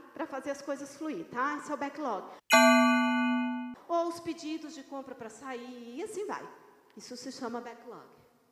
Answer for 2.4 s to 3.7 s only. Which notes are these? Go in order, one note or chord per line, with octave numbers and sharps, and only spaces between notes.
B3 A5 F#6 C7 D#7 F#7